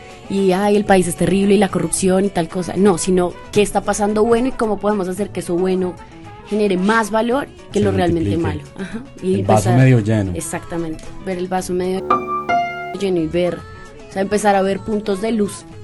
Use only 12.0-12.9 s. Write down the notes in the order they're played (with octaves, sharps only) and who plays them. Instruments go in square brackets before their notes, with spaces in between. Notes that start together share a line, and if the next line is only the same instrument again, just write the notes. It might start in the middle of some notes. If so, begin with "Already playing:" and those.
Already playing: [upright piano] D2
D6
F5